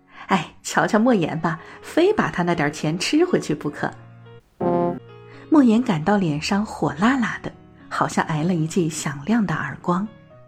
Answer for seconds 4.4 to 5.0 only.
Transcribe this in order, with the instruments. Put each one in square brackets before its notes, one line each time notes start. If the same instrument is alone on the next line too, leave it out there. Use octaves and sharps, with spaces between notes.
[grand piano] C#2 B2 G3 C4 [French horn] F3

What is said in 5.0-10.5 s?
莫言感到脸上火辣辣的，好像挨了一记响亮的耳光。